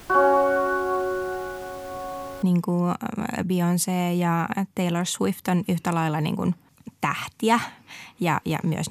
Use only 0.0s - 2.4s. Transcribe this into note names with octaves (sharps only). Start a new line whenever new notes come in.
C#4 F#4